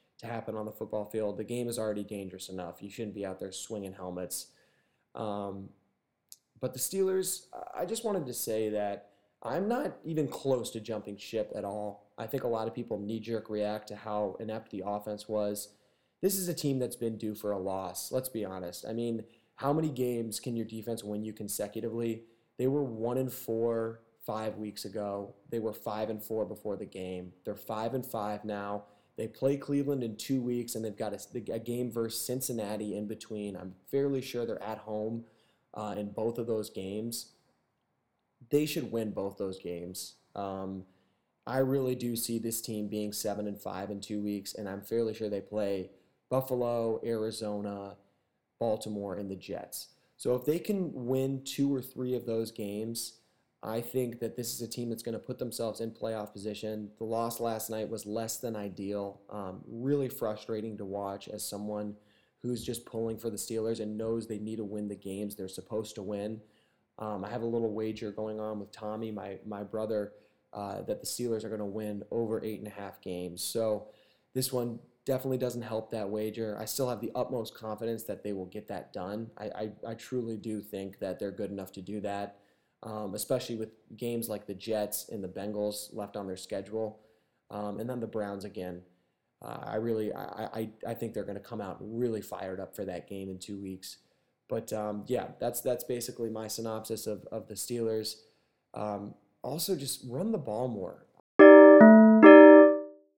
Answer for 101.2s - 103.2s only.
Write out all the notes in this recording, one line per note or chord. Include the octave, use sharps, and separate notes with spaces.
D#4 G4 D5
A3
D#4 G4 D5